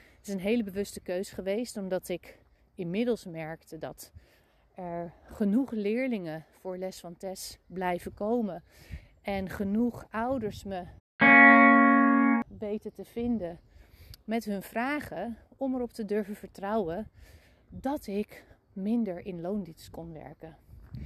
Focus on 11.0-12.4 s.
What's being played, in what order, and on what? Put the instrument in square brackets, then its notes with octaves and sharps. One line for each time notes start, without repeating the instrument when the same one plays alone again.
[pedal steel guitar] A#3 C#4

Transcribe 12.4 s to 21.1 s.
weten te vinden met hun vragen om erop te durven vertrouwen dat ik minder in loondienst kon werken.